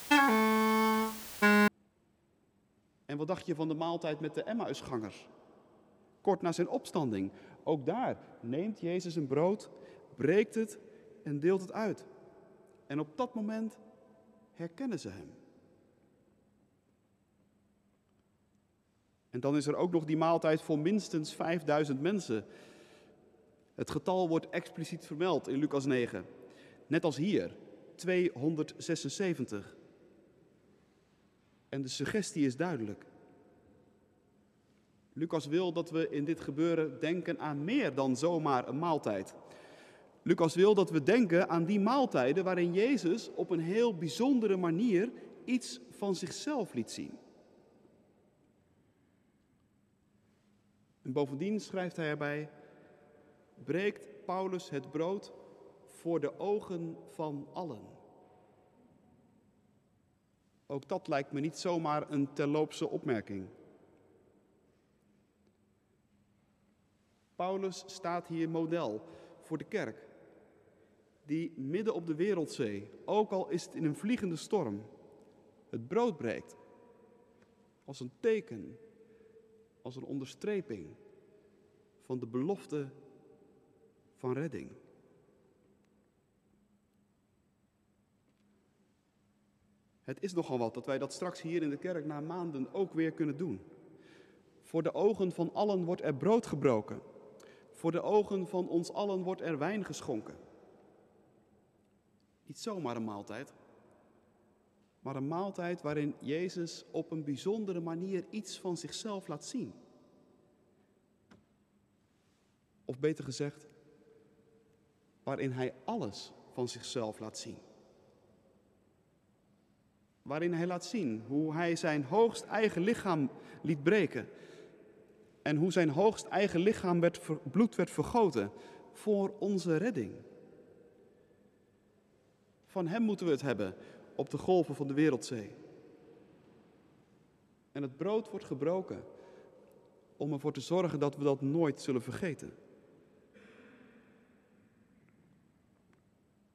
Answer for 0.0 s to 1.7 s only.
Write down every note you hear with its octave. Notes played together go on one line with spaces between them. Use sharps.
D4
C#4
A3
G#3